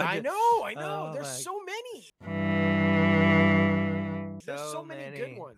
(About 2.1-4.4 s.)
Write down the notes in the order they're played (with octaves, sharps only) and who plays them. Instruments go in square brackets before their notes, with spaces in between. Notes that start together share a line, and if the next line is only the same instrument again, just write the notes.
[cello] G2 E3